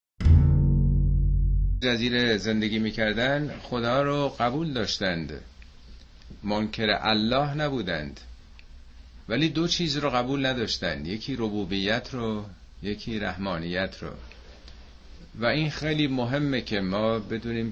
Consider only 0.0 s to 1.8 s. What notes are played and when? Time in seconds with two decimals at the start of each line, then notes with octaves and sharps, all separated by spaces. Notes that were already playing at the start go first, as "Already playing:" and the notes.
0.20 F#1 E2